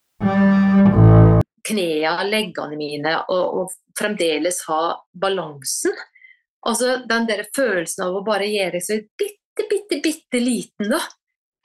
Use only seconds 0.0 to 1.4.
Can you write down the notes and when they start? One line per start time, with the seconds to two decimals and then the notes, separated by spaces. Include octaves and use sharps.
0.23 G3
0.90 A1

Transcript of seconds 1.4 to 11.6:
knea, leggene mine, og, og fremdeles ha balansen. Altså den der følelsen av å bare gjøre seg bitte, bitte, bitte liten, da.